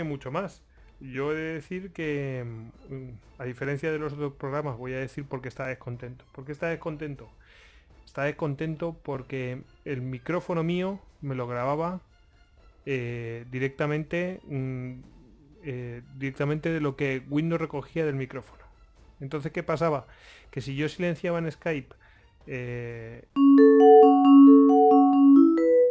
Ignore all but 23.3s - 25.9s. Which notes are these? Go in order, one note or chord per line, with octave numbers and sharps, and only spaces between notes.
C#4
A4
F#5
C#4
C#4
A4
F#5
C#4
C#4
E4
B4